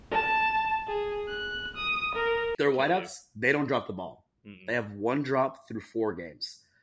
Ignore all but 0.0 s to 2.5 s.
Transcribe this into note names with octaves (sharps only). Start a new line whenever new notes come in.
A5
G#4
F#6
D#6
A#4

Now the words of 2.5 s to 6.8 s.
Their wideouts, they don't drop the ball. Mm-mm. They have one drop through four games.